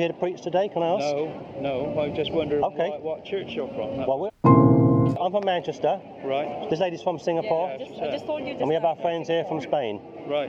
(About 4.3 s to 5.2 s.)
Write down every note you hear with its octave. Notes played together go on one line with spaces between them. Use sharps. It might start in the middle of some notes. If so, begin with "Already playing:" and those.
D#1 A2 C3 A#3 C#4 C6